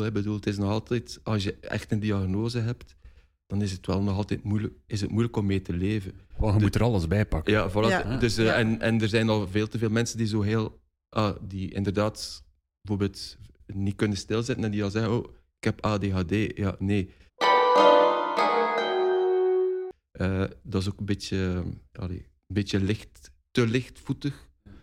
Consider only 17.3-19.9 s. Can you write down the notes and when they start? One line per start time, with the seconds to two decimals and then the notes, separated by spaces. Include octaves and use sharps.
17.41 G4 A4 B4 B5
17.76 D4 D#4 F4
18.37 A3 G#4 A#4 F#5
18.78 F#4 G5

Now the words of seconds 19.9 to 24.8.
Uh, dat is ook een beetje, allee, een beetje licht, te lichtvoetig